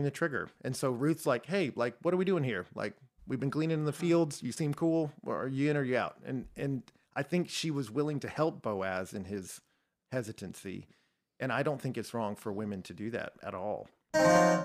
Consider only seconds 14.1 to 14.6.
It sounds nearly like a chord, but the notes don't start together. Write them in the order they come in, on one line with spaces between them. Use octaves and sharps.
D#4 C4 F3 F4 F#3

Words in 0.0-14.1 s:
the trigger. And so Ruth's like, hey, like, what are we doing here? Like, we've been gleaning in the mm. fields. You seem cool. Are you in or you out? And and I think she was willing to help Boaz in his hesitancy. And I don't think it's wrong for women to do that at all.